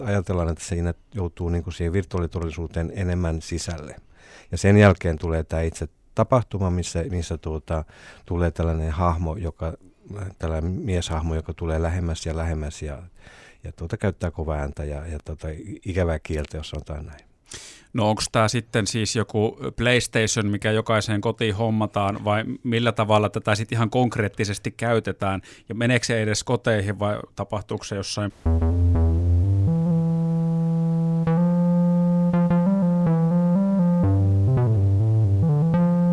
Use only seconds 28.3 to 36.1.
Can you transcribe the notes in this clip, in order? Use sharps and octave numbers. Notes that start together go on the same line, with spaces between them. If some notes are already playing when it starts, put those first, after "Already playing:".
E2
E2
F2
E2
F2
G2
E3
F3
E3
E3
F3
F3
F3
G3
F3
E3
F3
G3
F3
G2
C3
B2
A2
G2
A2
G2
E3
D3
E3
F3